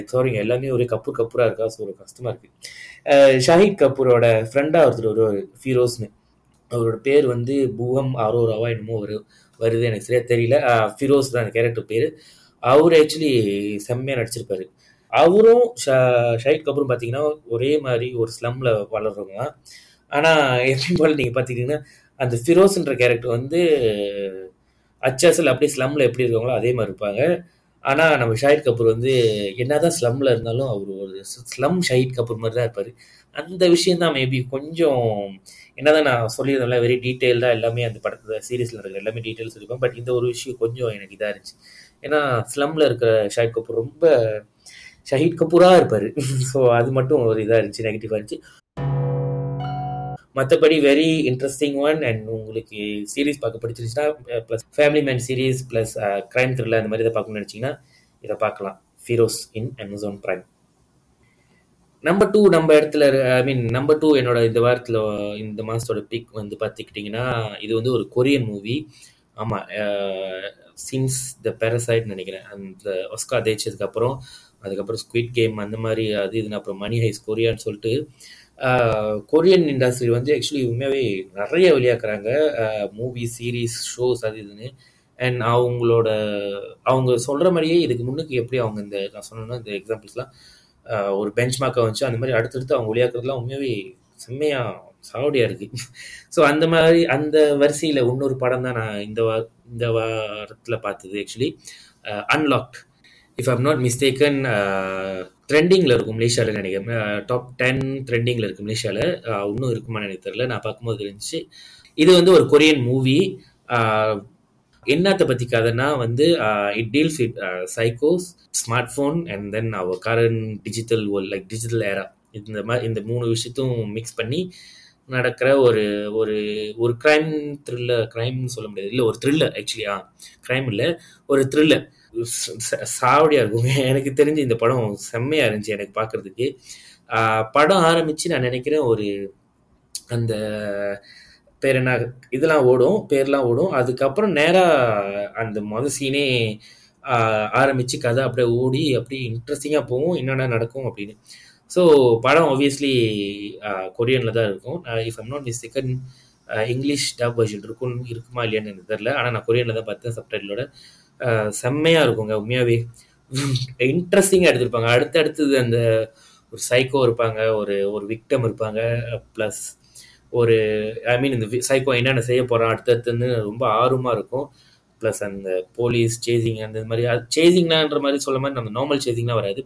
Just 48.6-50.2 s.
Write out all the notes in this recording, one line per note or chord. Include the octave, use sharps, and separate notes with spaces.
B1 C#3
F#5 F6